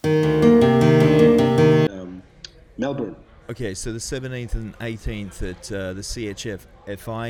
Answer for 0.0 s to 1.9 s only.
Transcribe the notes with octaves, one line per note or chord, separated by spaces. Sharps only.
D#3
D2
A#3
C3
D#3
D2
A#3
C3
D#3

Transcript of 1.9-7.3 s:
um, Melbourne. Okay, so the 17th and 18th at uh, the CHF FI